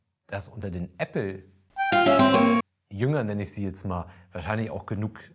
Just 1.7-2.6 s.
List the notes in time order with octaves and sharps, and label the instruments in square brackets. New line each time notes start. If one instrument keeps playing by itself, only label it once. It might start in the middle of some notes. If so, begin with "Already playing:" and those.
[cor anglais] G5
[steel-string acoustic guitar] F4 [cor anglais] F5
[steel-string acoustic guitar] C#4 [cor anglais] E5
[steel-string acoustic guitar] C4 [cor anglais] C5
[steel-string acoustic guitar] A#3 [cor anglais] C#5